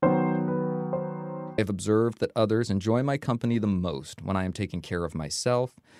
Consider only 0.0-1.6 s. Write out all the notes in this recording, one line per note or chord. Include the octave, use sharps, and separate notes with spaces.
D#3 F#3 B3 C5
B4
C5